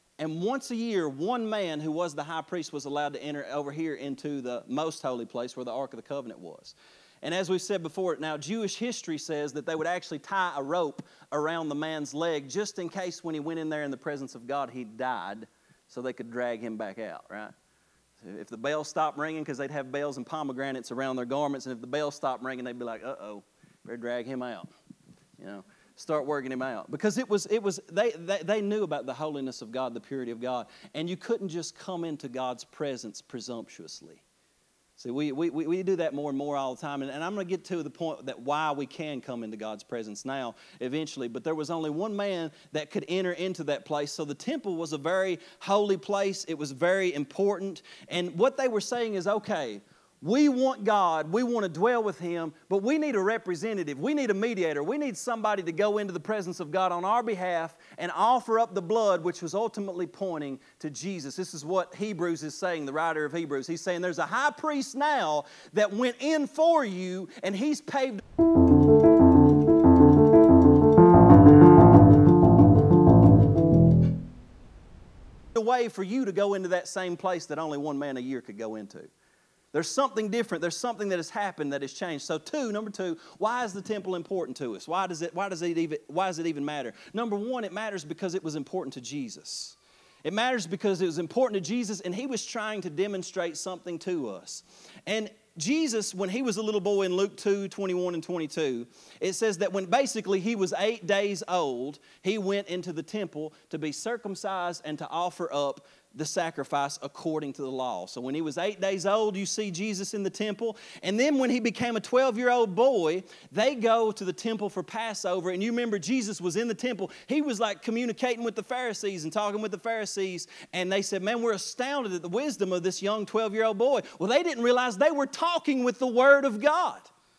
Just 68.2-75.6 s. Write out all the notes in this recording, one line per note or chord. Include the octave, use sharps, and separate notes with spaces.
E4
F2
D3
A3
E4
F2
D3
A3
E4
F2
D3
A3
E4
F2
D3
A3
F3
A1
G2
D3
F3
A1
G2
D3
F3
A1
G2
D3
F3
A1
G2
D3
E3
E1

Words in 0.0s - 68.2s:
And once a year, one man who was the high priest was allowed to enter over here into the most holy place where the Ark of the Covenant was. And as we've said before, now Jewish history says that they would actually tie a rope around the man's leg just in case when he went in there in the presence of God, he died, so they could drag him back out, right? If the bells stopped ringing, because they'd have bells and pomegranates around their garments, and if the bells stopped ringing, they'd be like, uh oh, better drag him out. You know start working him out. Because it was it was they, they, they knew about the holiness of god the purity of god and you couldn't just come into god's presence presumptuously. See we, we, we do that more and more all the time and, and i'm going to get to the point that why we can come into god's presence now eventually but there was only one man that could enter into that place. So the temple was a very holy place. It was very important. And what they were saying is okay we want God, we want to dwell with Him, but we need a representative. We need a mediator. We need somebody to go into the presence of God on our behalf and offer up the blood, which was ultimately pointing to Jesus. This is what Hebrews is saying, the writer of Hebrews. He's saying there's a high priest now that went in for you, and He's paved